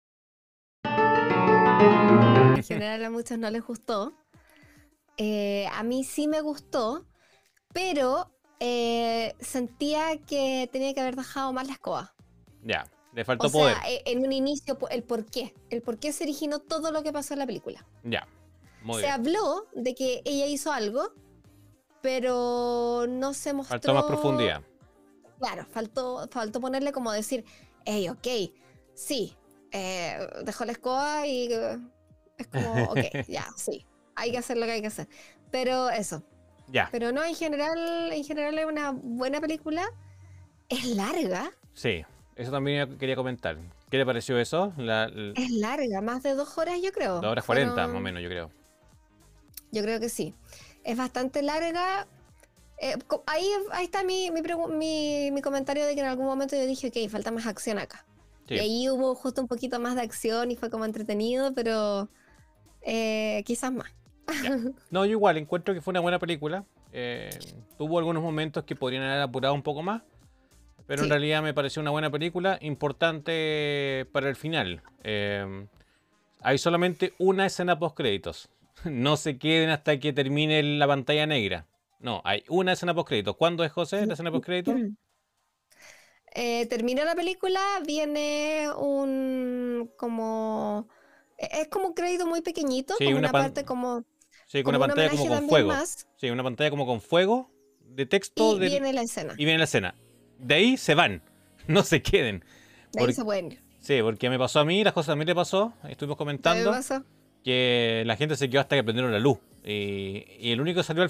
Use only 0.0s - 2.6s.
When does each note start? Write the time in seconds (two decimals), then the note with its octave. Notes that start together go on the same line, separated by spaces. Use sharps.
0.85 D4
0.98 A4
1.15 A#4
1.30 F#3
1.47 A4
1.65 B3
1.79 G#3
1.91 F4
2.08 A#2
2.21 C4
2.35 C3